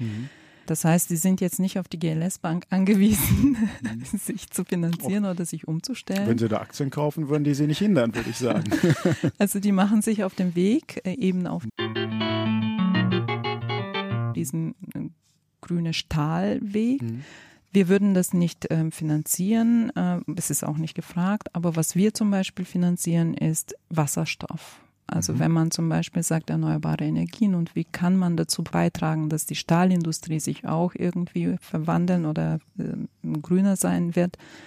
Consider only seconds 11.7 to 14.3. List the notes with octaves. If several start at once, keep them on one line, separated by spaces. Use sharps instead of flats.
A2 F4 G4
A2 F4 G4
A3
E4 F#4
A2
A3
A3
F#3
A#2 D#4 F4
A#2 F4 G4
A#2 F#4 G#4
A#2 F#4 G#4
A#2
F#4 G#4
G3
G3 G4 A4
A#2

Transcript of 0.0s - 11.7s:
Mhm. Das heißt, sie sind jetzt nicht auf die GLS-Bank angewiesen, mhm. sich zu finanzieren oder sich umzustellen. Wenn sie da Aktien kaufen, würden die sie nicht hindern, würde ich sagen. also die machen sich auf den Weg, äh, eben auf mhm.